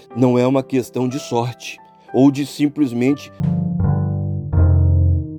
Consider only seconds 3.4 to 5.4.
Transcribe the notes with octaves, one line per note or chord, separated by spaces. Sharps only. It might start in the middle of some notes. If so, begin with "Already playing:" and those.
Already playing: G2 D3 F3
G2 D3
F2 C3 D#3